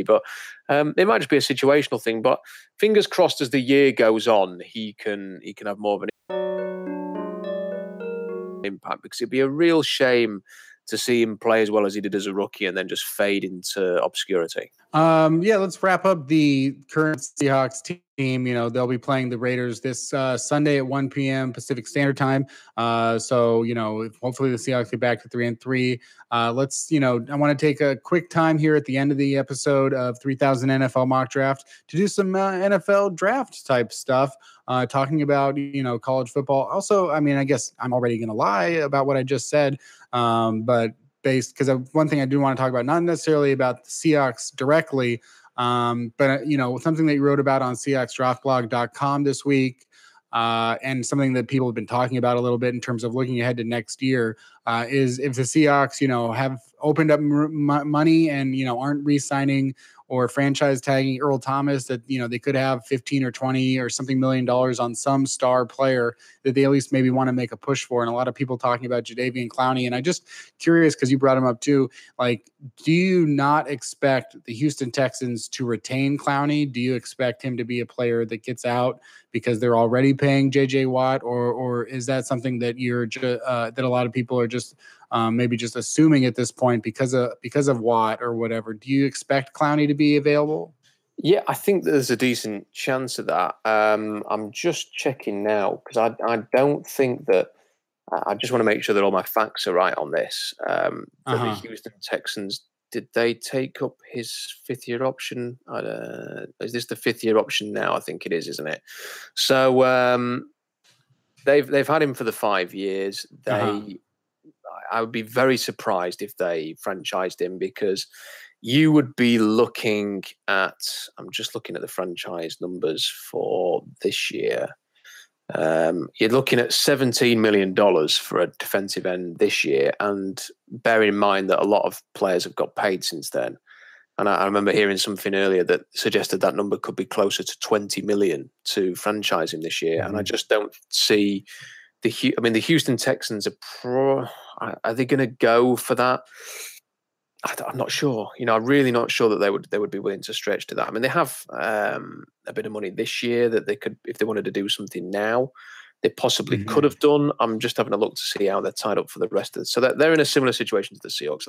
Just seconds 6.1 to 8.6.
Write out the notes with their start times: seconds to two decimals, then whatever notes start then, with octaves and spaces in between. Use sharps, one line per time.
6.30 F#3 D5
6.58 B4
6.87 D4
7.15 G#3 F4
7.44 D5
7.72 B4
8.00 A#4
8.29 F#4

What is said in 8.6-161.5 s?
impact because it'd be a real shame to see him play as well as he did as a rookie and then just fade into obscurity. Um, yeah, let's wrap up the current Seahawks team. You know, they'll be playing the Raiders this uh, Sunday at 1 p.m. Pacific Standard Time. Uh, so, you know, hopefully the Seahawks get back to three and three. Uh, let's, you know, I want to take a quick time here at the end of the episode of 3000 NFL mock draft to do some uh, NFL draft type stuff, uh, talking about, you know, college football. Also, I mean, I guess I'm already going to lie about what I just said, um, but based because one thing I do want to talk about, not necessarily about the Seahawks directly, um, but uh, you know something that you wrote about on cxdraftblog.com this week. Uh, and something that people have been talking about a little bit in terms of looking ahead to next year uh, is if the Seahawks, you know, have opened up m- money and you know aren't re-signing or franchise tagging Earl Thomas that you know they could have 15 or 20 or something million dollars on some star player that they at least maybe want to make a push for. And a lot of people talking about Jadeveon Clowney. And I just curious because you brought him up too. Like, do you not expect the Houston Texans to retain Clowney? Do you expect him to be a player that gets out because they're already paying JJ Watt, or or is that something that you're ju- uh, that a lot of people are just um, maybe just assuming at this point because of because of Watt or whatever. Do you expect Clowney to be available? Yeah, I think there's a decent chance of that. Um, I'm just checking now because I, I don't think that. I just want to make sure that all my facts are right on this. Um, uh-huh. The Houston Texans did they take up his fifth year option? Uh, is this the fifth year option now? I think it is, isn't it? So um, they've they've had him for the five years. They uh-huh. I would be very surprised if they franchised him because you would be looking at. I'm just looking at the franchise numbers for this year. Um, you're looking at 17 million dollars for a defensive end this year, and bear in mind that a lot of players have got paid since then. And I, I remember hearing something earlier that suggested that number could be closer to 20 million to franchise him this year. Mm-hmm. And I mm-hmm. just don't see the I mean the Houston Texans are pro. Are they going to go for that? I'm not sure. You know, I'm really not sure that they would they would be willing to stretch to that. I mean, they have um, a bit of money this year that they could, if they wanted to do something now, they possibly mm-hmm. could have done. I'm just having a look to see how they're tied up for the rest of it. So they're in a similar situation to the Seahawks.